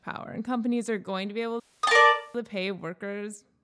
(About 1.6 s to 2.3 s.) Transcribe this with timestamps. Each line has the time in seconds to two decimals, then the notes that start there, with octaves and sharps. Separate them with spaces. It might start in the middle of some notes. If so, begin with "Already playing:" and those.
1.83 D#6
1.87 A5
1.91 A#4
1.95 D5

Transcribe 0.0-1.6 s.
power, and companies are going to be able